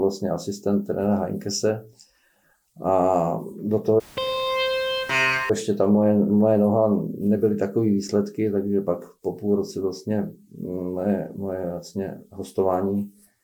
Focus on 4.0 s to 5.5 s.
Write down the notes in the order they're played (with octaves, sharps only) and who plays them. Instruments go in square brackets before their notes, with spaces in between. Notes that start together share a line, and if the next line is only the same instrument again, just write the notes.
[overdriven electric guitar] C5
[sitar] C3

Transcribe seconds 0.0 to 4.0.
vlastně asistent trenéra Heinkese a do toho